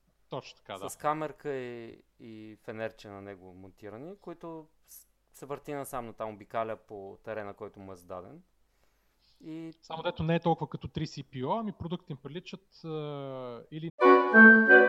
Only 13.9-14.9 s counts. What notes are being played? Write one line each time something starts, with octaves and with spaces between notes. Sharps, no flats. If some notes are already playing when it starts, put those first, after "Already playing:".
C#4 F#4 B4 D5
A3 G6
C#4 F#4 B4 D5 G6